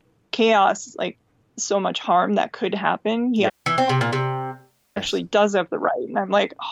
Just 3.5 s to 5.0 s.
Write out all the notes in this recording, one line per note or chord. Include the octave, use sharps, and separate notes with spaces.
E3
C4
C3
A#2
C3